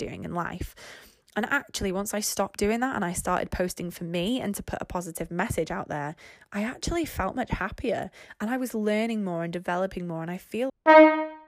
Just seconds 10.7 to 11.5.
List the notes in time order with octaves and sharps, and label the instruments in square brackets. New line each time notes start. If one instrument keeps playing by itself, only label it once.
[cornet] D#4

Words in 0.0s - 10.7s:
doing in life and actually, once I stopped doing that and I started posting for me and to put a positive message out there, I actually felt much happier and I was learning more and developing more. And I feel